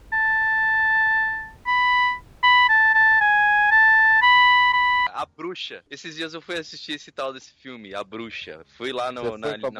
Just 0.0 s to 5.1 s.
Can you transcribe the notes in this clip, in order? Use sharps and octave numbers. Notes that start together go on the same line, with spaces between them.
A5
B5
B5
A5
A5
G#5
A5
B5
B5